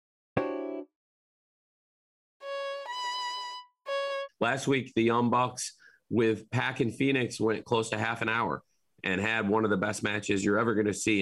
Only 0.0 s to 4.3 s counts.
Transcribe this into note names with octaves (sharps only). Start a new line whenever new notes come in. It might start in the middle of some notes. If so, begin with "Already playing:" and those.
D4 E4 F#4 G4 C5 C#5
C#5
B5
C#5